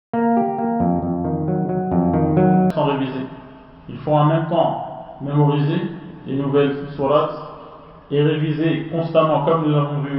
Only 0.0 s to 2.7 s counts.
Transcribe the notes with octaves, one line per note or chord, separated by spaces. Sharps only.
A#3
G4
A#3
F2
F2
D#3
F#3
F#3
F2
D#3
F#3